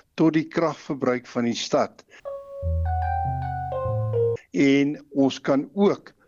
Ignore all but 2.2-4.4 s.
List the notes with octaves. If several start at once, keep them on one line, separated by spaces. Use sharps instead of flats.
C#5
E2
F#5
G5
C3
F#5
C5
A2
A#4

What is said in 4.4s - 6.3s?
en ons kan ook